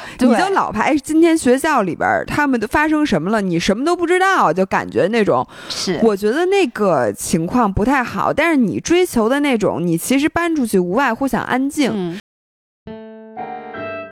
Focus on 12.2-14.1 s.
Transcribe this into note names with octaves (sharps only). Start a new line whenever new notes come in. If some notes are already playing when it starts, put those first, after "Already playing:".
A3
D2 G#3 A#3 F#5 G5 A#5
G2 E5 G6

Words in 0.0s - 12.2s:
你就老怕哎，今天学校里边他们都发生什么了，你什么都不知道，就感觉那种是，我觉得那个情况不太好。但是你追求的那种，你其实搬出去无外乎想安静，